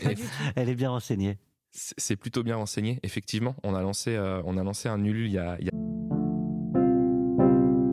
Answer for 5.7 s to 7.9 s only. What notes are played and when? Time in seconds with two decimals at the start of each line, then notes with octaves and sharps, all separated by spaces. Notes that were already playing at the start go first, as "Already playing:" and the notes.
Already playing: D#2 D3 F3 A3
6.10 D#2 D3 F3 A3
6.74 C#2 B2 G3 C4 F4
7.38 C#2 B2 G3 C4 F4